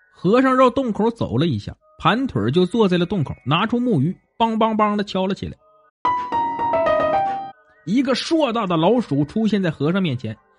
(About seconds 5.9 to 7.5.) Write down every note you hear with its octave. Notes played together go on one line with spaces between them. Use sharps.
B5
A#5
A#5
E5
D#5
D#5
G5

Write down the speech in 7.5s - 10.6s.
一个硕大的老鼠出现在和尚面前，